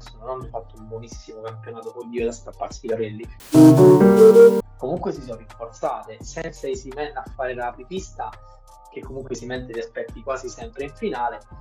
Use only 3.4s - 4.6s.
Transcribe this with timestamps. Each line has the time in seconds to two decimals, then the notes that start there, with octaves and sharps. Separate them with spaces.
3.54 C3 D#3 D#4
3.77 D3 F#3 F#4
4.00 G3 A#3
4.18 A4
4.34 A#4